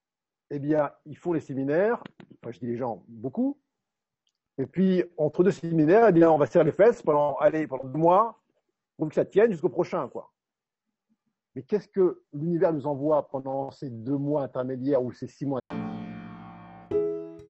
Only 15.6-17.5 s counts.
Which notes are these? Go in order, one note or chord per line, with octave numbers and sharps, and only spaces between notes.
A#1 A2
E3 E4 G#4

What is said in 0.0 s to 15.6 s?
Eh bien, ils font les séminaires, enfin je dis les gens, beaucoup, et puis entre deux séminaires, eh bien, on va serrer les fesses pendant, allez, pendant deux mois, pour que ça tienne jusqu'au prochain, quoi. Mais qu'est-ce que l'univers nous envoie pendant ces deux mois intermédiaires ou ces six mois